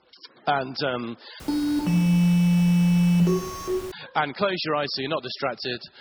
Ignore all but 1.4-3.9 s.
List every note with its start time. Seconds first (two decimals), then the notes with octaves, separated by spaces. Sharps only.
1.48 D4
1.87 F3
3.27 F#4